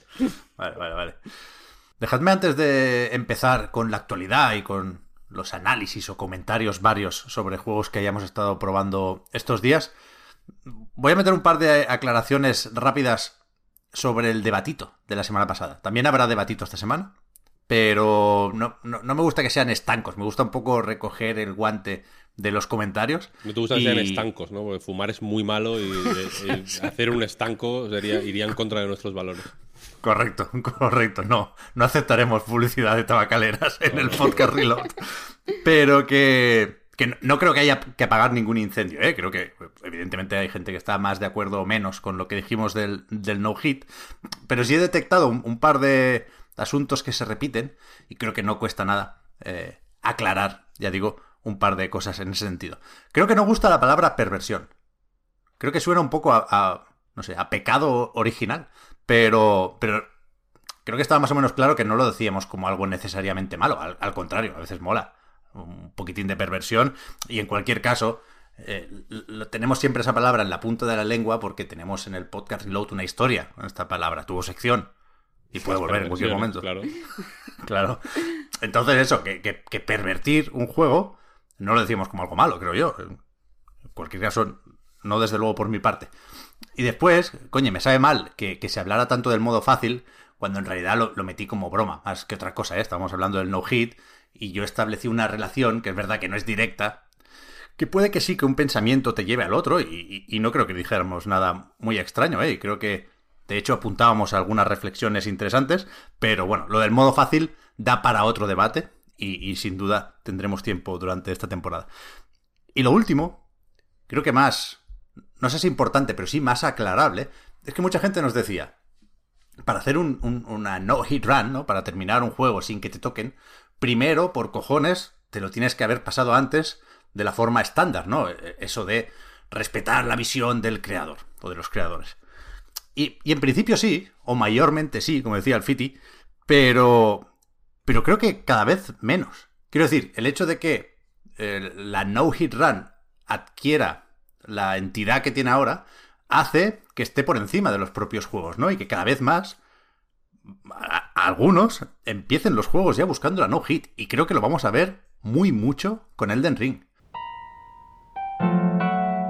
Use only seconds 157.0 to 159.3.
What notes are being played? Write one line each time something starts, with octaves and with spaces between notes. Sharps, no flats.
A#5 B5
G5
F3 F#3 A3 F4 A4
E5 F#5 B5 C#6 F#6 D7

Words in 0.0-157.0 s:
Vale, vale, vale. Dejadme antes de empezar con la actualidad y con los análisis o comentarios varios sobre juegos que hayamos estado probando estos días. Voy a meter un par de aclaraciones rápidas sobre el debatito de la semana pasada. También habrá debatito esta semana, pero no, no, no me gusta que sean estancos. Me gusta un poco recoger el guante de los comentarios. No te gusta que y- sean estancos, ¿no? Porque fumar es muy malo y, y- y hacer un estanco sería, iría en contra de nuestros valores. Correcto, correcto. No, no aceptaremos publicidad de tabacaleras en el podcast Reload. Pero que, que no- creo que haya que apagar ningún incendio, ¿eh? Creo que evidentemente hay gente que está más de acuerdo o menos con lo que dijimos del, del no-hit. Pero sí he detectado un, par de asuntos que se repiten y creo que no cuesta nada eh, aclarar, ya digo, un par de cosas en ese sentido. Creo que no gusta la palabra perversión. Creo que suena un poco a, no sé, a pecado original, pero, pero creo que estaba más o menos claro que no lo decíamos como algo necesariamente malo, al, al contrario, a veces mola un poquitín de perversión y en cualquier caso eh, lo- tenemos siempre esa palabra en la punta de la lengua porque tenemos en el podcast Reload una historia con esta palabra, tuvo sección y puede volver en cualquier momento. Claro. Claro. Entonces eso, que, que- que pervertir un juego no lo decimos como algo malo, creo yo. En cualquier caso, no desde luego por mi parte. Y después, coño, me sabe mal que, que se hablara tanto del modo fácil cuando en realidad lo, metí como broma, más que otra cosa, ¿eh? Estábamos hablando del no-hit y yo establecí una relación que es verdad que no es directa, que puede que sí que un pensamiento te lleve al otro y, no creo que dijéramos nada muy extraño, ¿eh? Y creo que de hecho apuntábamos a algunas reflexiones interesantes, pero bueno, lo del modo fácil da para otro debate y sin duda tendremos tiempo durante esta temporada. Y lo último, creo que más, no sé si importante, pero sí más aclarable, es que mucha gente nos decía, para hacer un- un- una no-hit run, ¿no? Para terminar un juego sin que te toquen, primero, por cojones, te lo tienes que haber pasado antes de la forma estándar, ¿no? E- Eso de respetar la visión del creador o de los creadores. Y, y en principio sí, o mayormente sí, como decía el Fiti, pero, pero creo que cada vez menos. Quiero decir, el hecho de que eh, la no-hit run adquiera la entidad que tiene ahora hace que esté por encima de los propios juegos, ¿no? Y que cada vez más algunos empiecen los juegos ya buscando la no-hit. Y creo que lo vamos a ver muy mucho con Elden Ring.